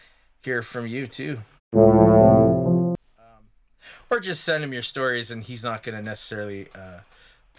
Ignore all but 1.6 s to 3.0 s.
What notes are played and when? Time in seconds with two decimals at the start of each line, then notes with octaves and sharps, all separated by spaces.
1.75 C#2 A2
1.97 F3
2.20 C3
2.43 F3
2.66 F3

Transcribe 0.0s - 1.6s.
hear from you too.